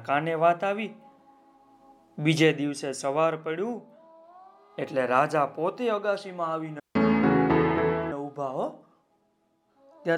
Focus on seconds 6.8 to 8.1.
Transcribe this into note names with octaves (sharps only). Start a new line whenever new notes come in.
E2 A3 C#4
C#3 E3 C#4 F#4
E2 E4 A4
E3 E4 A4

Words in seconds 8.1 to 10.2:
ઊભા હો. ત્યાં